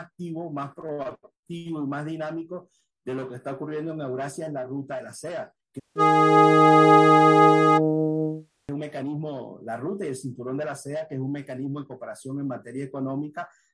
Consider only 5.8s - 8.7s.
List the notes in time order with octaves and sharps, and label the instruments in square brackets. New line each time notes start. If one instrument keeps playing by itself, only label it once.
[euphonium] D#3 [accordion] G#4